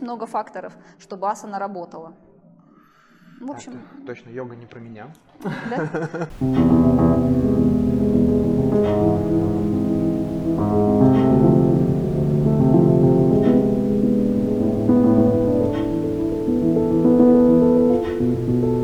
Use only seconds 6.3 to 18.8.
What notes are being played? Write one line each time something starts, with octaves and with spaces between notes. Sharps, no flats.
C3
E2
E2
C3
E2
E2
C3
G#3
E2
C3
C3
G#3
E2
G#3
E2
C3
G#3
G#2
E3
G#2
E3
G#2
G#2
C4
E3
E3
E3
E3
E3
G#2
G#3
C4
C3
A3
D2
F3
D2
F3
C3
D2
D2
D2
A3
C3
F3
C3
C3
C3
G#3
B3
B3
G#3
G#3
B3
D4
A2
G#3
A2
A2
B3
A2
B3
A2
D4
A4
E4
E3
A4
E4
A4
B3
E3
A4
E3
B3
B3
A4
E3
A4
A4
F4
F4
B2
B2
B2
A4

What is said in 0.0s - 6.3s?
много факторов, чтобы асана работала. В общем... А, точно, йога не про меня. Да?